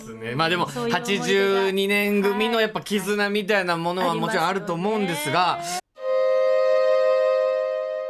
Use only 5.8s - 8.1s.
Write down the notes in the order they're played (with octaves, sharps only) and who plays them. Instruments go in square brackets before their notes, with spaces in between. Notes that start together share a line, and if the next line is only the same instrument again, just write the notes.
[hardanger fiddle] C5 D#5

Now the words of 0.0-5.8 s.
ですね。まあでもそういう思い出が。82年組のやっぱ絆みたいなものはもちろんあると思うんですが、